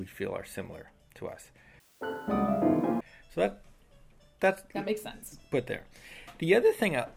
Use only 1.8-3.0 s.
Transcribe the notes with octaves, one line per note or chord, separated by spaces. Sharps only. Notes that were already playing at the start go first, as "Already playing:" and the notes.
C4 A4 F#6
C#2 G3 G#3 D5 F#5 D#6
E5 F5
D3 D#3 F3 B3 E4 F4
A#3 F4 G4 C5 G#5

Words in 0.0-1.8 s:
feel are similar to us.